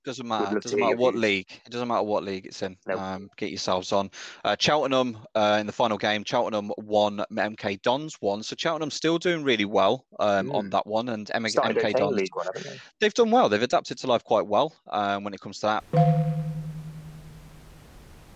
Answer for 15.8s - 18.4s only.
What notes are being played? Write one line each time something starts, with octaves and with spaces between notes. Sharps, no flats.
D#3 E3 F5